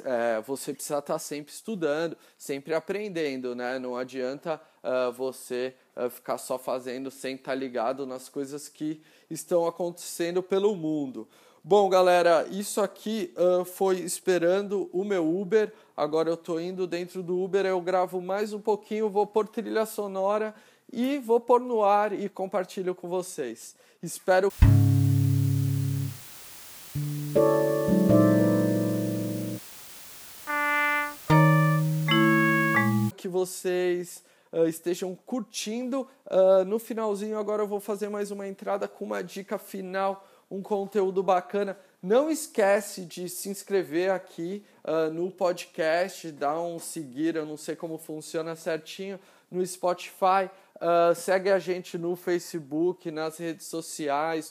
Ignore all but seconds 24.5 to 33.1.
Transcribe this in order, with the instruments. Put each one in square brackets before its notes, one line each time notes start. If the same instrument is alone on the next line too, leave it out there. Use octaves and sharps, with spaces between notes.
[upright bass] G#2 C#3
[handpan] D3
E4 F#4 A4 C#5 D5
F#3 G#3 D4 E4
A#2 D#4 C5 D5 E5
B4
[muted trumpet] D4
[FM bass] D#3 [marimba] C#5 A#5 [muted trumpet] D5
[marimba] A3 E4 [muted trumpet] C#5
[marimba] A#2 G#3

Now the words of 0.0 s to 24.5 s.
é, você precisa estar sempre estudando, sempre aprendendo, né? Não adianta uh, você uh, ficar só fazendo sem estar ligado nas coisas que estão acontecendo pelo mundo. Bom, galera, isso aqui uh, foi esperando o meu Uber. Agora eu estou indo dentro do Uber, eu gravo mais um pouquinho, vou pôr trilha sonora e vou pôr no ar e compartilho com vocês. Espero